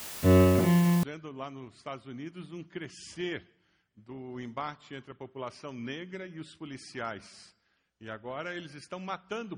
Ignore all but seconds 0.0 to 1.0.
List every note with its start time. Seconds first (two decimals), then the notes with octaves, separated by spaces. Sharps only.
0.24 F#2
0.62 F3